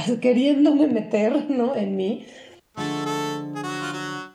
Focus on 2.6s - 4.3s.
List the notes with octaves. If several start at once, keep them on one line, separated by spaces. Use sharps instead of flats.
D3 F3 G#3 A3 A4
A3 A4
G#4
F#3 F#4
F4
F#3 F#4